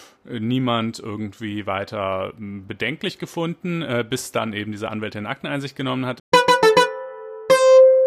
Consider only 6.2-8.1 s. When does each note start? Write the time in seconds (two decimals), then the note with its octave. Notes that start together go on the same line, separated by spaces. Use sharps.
6.33 B4
6.48 B4
6.63 A4
6.77 B4
7.50 C5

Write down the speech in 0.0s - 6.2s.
niemand irgendwie weiter m, bedenklich gefunden, äh, bis dann eben diese Anwältin Akteneinsicht genommen hat